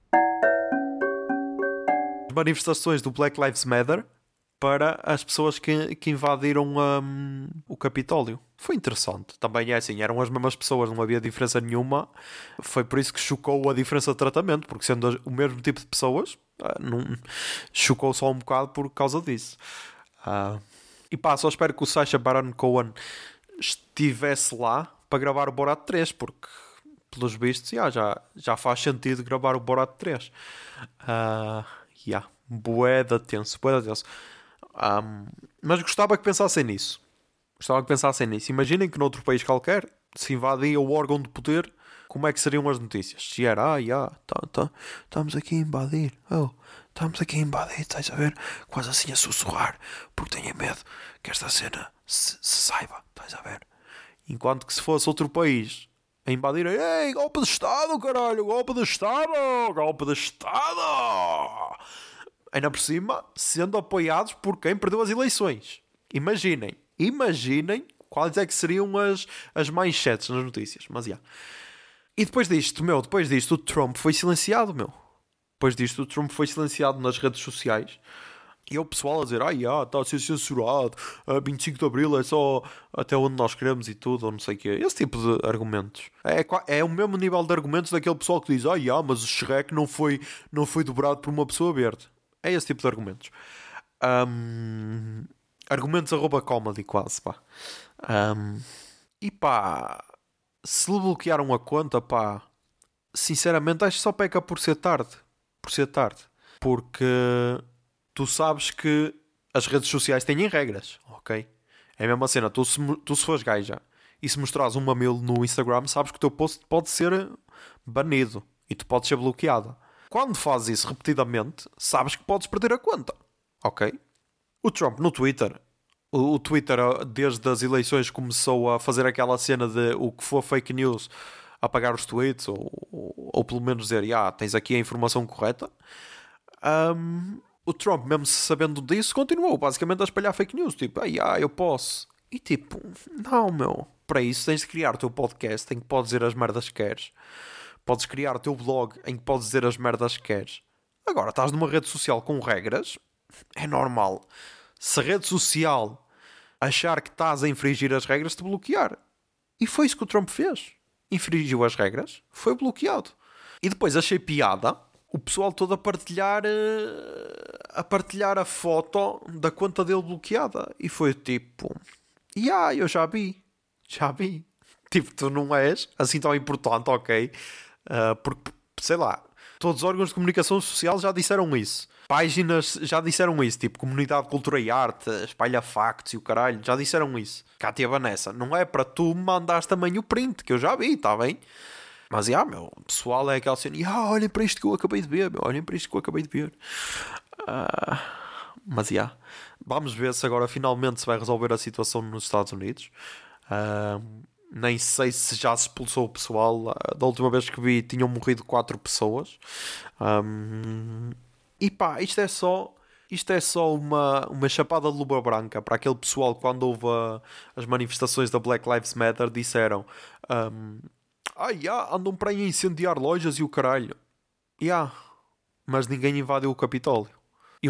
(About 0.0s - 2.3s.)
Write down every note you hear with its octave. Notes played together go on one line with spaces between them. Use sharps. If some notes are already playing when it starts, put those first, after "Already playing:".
E4 D5 F#5
B4 C#5 E5
C#4
G4 C#5
C#4
G4 C#5
D4 D5 F#5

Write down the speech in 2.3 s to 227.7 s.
manifestações do Black Lives Matter para as pessoas que, que invadiram um, o Capitólio. Foi interessante. Também é assim, eram as mesmas pessoas, não havia diferença nenhuma. Foi por isso que chocou a diferença de tratamento, porque sendo o mesmo tipo de pessoas, ah, não, chocou só um bocado por causa disso. Uh, e pá, só espero que o Sacha Baron Cohen estivesse lá para gravar o Borat 3, porque pelos vistos, yeah, já, já faz sentido gravar o Borat 3. Uh, yeah, boeda tenso, boeda tenso. Um, mas gostava que pensassem nisso. Gostava que pensassem nisso. Imaginem que noutro país qualquer se invadia o órgão de poder, como é que seriam as notícias? Se era, ah, yeah, tá, tá, estamos aqui a invadir, oh, estamos aqui a invadir, estás a ver? Quase assim a sussurrar, porque tenho medo que esta cena se, se saiba, estás a ver? Enquanto que se fosse outro país a invadir, ei, golpe de Estado, caralho, golpe de Estado, golpe de Estado! Ainda por cima, sendo apoiados por quem perdeu as eleições. Imaginem, imaginem quais é que seriam as, as manchetes nas notícias. Mas já. Yeah. E depois disto, meu, depois disto, o Trump foi silenciado, meu. Depois disto, o Trump foi silenciado nas redes sociais. E o pessoal a dizer, ah, yeah, está a ser censurado, a 25 de Abril é só até onde nós queremos e tudo, ou não sei o quê. Esse tipo de argumentos. É, é o mesmo nível de argumentos daquele pessoal que diz, ah, yeah, mas o Shrek não foi, não foi dobrado por uma pessoa verde. É esse tipo de argumentos. Um, argumentos arroba comedy quase, pá. Um, e pá, se lhe bloquearam a conta, pá, sinceramente acho que só peca por ser tarde. Por ser tarde. Porque tu sabes que as redes sociais têm regras, ok? É a mesma cena, tu se, tu se fores gaja e se mostrares um mamilo no Instagram, sabes que o teu post pode ser banido e tu podes ser bloqueada. Quando fazes isso repetidamente, sabes que podes perder a conta, ok? O Trump no Twitter o, o Twitter, desde as eleições, começou a fazer aquela cena de o que for fake news apagar os tweets, ou, ou, ou pelo menos dizer, ah, tens aqui a informação correta. Um, o Trump, mesmo sabendo disso, continuou basicamente a espalhar fake news. Tipo, ah, eu posso. E tipo, não, meu. Para isso tens de criar o teu podcast em que podes dizer as merdas que queres. Podes criar o teu blog em que podes dizer as merdas que queres. Agora, estás numa rede social com regras, é normal se a rede social achar que estás a infringir as regras, te bloquear. E foi isso que o Trump fez. Infringiu as regras, foi bloqueado. E depois achei piada o pessoal todo a partilhar eh, a partilhar a foto da conta dele bloqueada. E foi tipo, e yeah, eu já vi, já vi. Tipo, tu não és assim tão importante, ok? Uh, porque, sei lá, todos os órgãos de comunicação social já disseram isso páginas já disseram isso, tipo Comunidade Cultura e Arte, Espalha Factos e o caralho, já disseram isso. Cátia Vanessa, não é para tu mandares também o print, que eu já vi, está bem? Mas, já, meu, o pessoal é aquela cena, ah, olhem para isto que eu acabei de ver, meu, olhem para isto que eu acabei de ver. Uh, mas, já, vamos ver se agora finalmente se vai resolver a situação nos Estados Unidos. Uh, nem sei se já se expulsou o pessoal. Da última vez que vi, tinham morrido quatro pessoas. Um, e pá, isto é só. Isto é só uma, uma chapada de luva branca para aquele pessoal quando houve a, as manifestações da Black Lives Matter disseram um, ah, yeah, andam para aí a incendiar lojas e o caralho. Yeah, mas ninguém invadiu o Capitólio. E